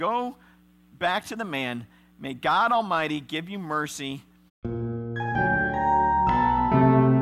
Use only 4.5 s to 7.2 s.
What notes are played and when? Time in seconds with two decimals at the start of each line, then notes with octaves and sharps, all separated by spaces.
4.65 A#2
5.16 G#5 G#6
5.35 D2 F#3 G5
5.73 A#5
6.27 B1 F3 B3 A5 B5 E6
6.71 C3 F#3 A3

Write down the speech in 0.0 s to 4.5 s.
go back to the man. May God Almighty give you mercy